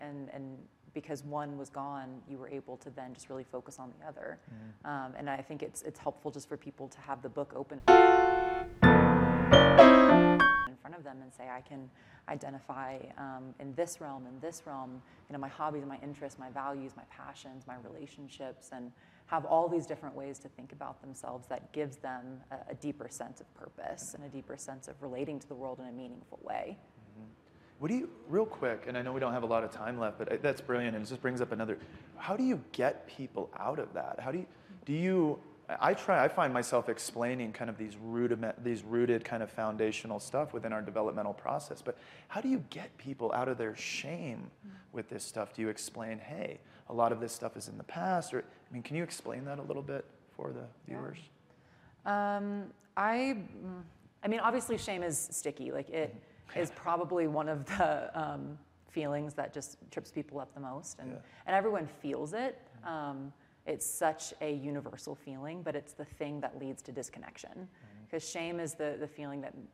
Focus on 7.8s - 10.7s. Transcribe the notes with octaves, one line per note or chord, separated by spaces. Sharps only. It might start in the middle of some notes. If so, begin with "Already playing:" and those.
F4 F#4 A4 F5
F#1 F2 B3 A4 A6
F#1 C#4 D5 G7
C4 D#4 E4 C#5
F3 D4
C#6 G6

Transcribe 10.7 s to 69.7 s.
in front of them and say, I can identify um, in this realm, in this realm, you know, my hobbies, my interests, my values, my passions, my relationships, and have all these different ways to think about themselves that gives them a, a deeper sense of purpose and a deeper sense of relating to the world in a meaningful way. What do you, real quick, and I know we don't have a lot of time left, but uh, that's brilliant, and it just brings up another. How do you get people out of that? How do you, do you? I try. I find myself explaining kind of these rudiment, these rooted kind of foundational stuff within our developmental process. But how do you get people out of their shame mm-hmm. with this stuff? Do you explain, hey, a lot of this stuff is in the past, or I mean, can you explain that a little bit for the viewers? Um, I, I mean, obviously, shame is sticky. Like it mm-hmm. Is probably one of the um, feelings that just trips people up the most, and Yeah. and everyone feels it. Um, it's such a universal feeling, but it's the thing that leads to disconnection. Because shame is the the feeling that